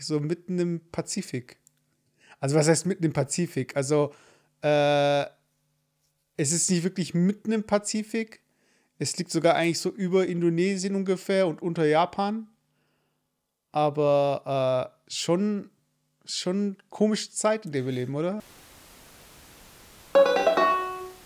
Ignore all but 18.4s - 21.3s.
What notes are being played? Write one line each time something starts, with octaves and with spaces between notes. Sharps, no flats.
C#5
B4
G4
E5
F#4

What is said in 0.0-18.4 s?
so mitten im Pazifik. Also was heißt mitten im Pazifik? Also äh, es ist nicht wirklich mitten im Pazifik. Es liegt sogar eigentlich so über Indonesien ungefähr und unter Japan. Aber äh, schon, schon komische Zeit, in der wir leben, oder?